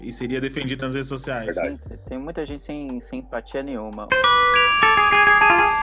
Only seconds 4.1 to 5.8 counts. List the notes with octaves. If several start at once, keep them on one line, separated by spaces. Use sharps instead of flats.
C5
B4 D6
G#6 D7 F7
A4 D6
G#4
G#4 G#6 C7
G#4
G#4 A5
F4
G#4